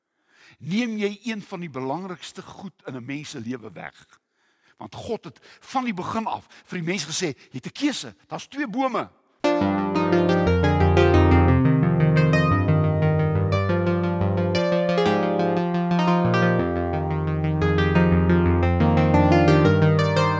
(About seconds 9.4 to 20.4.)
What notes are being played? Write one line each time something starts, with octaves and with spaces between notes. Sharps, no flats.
F3 D4
G2
G2
F3 D#4
F3 F4
F3 G4
F2 A#4
D3 G#4
F2 G4
F3 G4
F2 D#4
F2 C4
C3
D#3
F2
D#3
D#3 C5
F2 D#5
G2
D#3
D#3
D#3
D#3
G2
G2 D5
F3
F3
F3
G2
F3
F3 D5
F3
F3
G#4
G#2 G4
F3
F3
F3
F3
F3
D#4
F3 F4
A#2
G4
F3
F2
F2
D#3
D#3
D#3
D#3
F2 G#4
F2 G4
F3 D#4
F2
F3
F2
F2 C4
D#3 A#3
D#3 C4
F2 D4
D#3 F4
D#3 G4
G2 A#4
D#3
D#3 D5
D#3 C5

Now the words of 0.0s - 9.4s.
neem jy een van die belangrikste goed in 'n mens se lewe weg. Want God het van die begin af vir die mens gesê, jy het 'n keuse. Daar's twee bome.